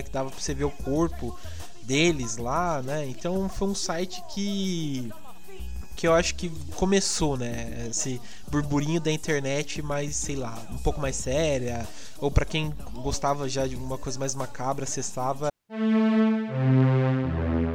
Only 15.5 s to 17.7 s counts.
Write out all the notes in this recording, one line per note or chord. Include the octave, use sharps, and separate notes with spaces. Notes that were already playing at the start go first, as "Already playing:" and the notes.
A3
C3
E2